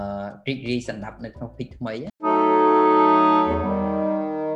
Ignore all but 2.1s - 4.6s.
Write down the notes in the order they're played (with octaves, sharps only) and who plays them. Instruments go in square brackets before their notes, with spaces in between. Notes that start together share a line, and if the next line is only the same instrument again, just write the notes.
[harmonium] F#3 A3 A4 [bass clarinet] D#4
[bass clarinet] E2
[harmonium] D#3 [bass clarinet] G3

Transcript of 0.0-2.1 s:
រីករាយសម្ដាប់នៅក្នុងពីថ្មី